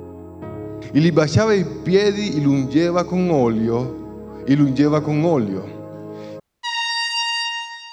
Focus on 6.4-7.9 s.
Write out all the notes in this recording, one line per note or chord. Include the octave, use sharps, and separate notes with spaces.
A#5